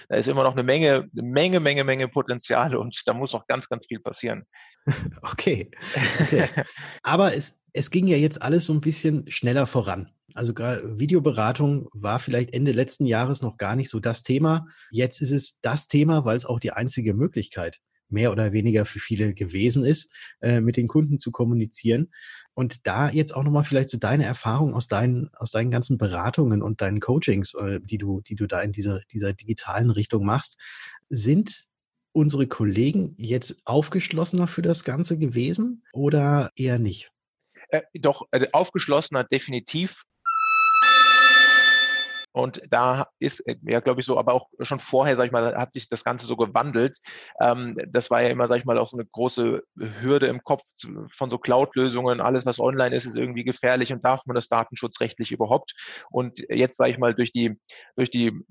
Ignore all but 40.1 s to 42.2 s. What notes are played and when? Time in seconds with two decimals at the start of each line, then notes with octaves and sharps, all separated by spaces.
40.28 E6
40.84 A6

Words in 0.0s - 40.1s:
da ist immer noch eine Menge, eine Menge, Menge, Menge Potenziale und da muss auch ganz, ganz viel passieren. Okay. okay. Aber es, es ging ja jetzt alles so ein bisschen schneller voran. Also Videoberatung war vielleicht Ende letzten Jahres noch gar nicht so das Thema. Jetzt ist es das Thema, weil es auch die einzige Möglichkeit mehr oder weniger für viele gewesen ist, äh, mit den Kunden zu kommunizieren. Und da jetzt auch nochmal vielleicht so deine Erfahrung aus deinen, aus deinen ganzen Beratungen und deinen Coachings, äh, die du, die du da in dieser, dieser digitalen Richtung machst, sind unsere Kollegen jetzt aufgeschlossener für das Ganze gewesen oder eher nicht? Äh, doch, äh, aufgeschlossener definitiv.